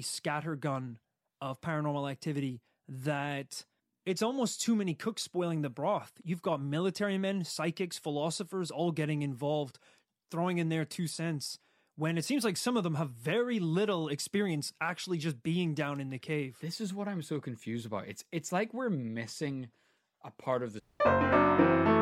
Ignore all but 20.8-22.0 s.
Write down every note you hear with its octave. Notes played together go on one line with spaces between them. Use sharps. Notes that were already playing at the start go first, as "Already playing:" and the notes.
D5
F#1 C5
C4
F#2 D4
E3 C4
A3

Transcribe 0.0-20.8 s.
scattergun of paranormal activity that it's almost too many cooks spoiling the broth. You've got military men, psychics, philosophers all getting involved, throwing in their two cents when it seems like some of them have very little experience actually just being down in the cave. This is what I'm so confused about. It's it's like we're missing a part of the